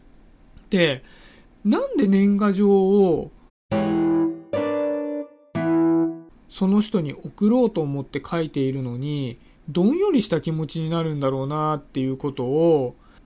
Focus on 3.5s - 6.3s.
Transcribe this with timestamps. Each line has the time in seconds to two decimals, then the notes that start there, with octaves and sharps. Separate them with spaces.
3.71 E2 E3 G#3 G4 C#5
4.53 D4 A#4 B4 C#5 D5
5.55 E3 B3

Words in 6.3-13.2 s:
その人に送ろうと思って書いているのに、どんよりした気持ちになるんだろうなっていうことを、